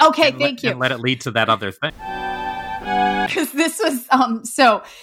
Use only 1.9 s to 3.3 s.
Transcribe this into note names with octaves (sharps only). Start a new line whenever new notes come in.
F#3 B3 D4 G5 A5
G3 B3 D4 F#5 G#5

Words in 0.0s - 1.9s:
Okay and let- thank you. And let it lead to that other thing.